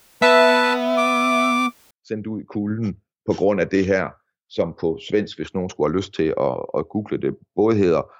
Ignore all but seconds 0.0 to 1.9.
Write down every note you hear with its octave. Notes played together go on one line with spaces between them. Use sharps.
B3 B4 E5 A5
D6